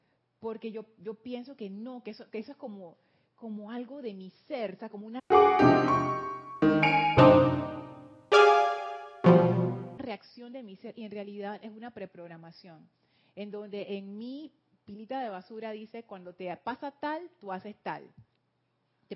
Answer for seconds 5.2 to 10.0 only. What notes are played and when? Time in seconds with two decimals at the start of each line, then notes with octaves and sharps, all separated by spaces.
5.30 F#4 G#4 F#5 D6
5.59 C3 F3 D4 D#4 G4
5.88 C#6
6.62 D#3
6.82 G#5 C#7 D7 F7
7.17 F#2 A2 C3 C4 D4 D#4
8.32 G4 G#4 D5 F5 G#5
9.24 B2 F3 G3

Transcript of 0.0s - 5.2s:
porque yo, yo pienso que no, que eso, que eso es como como algo de mi ser, o sea, como una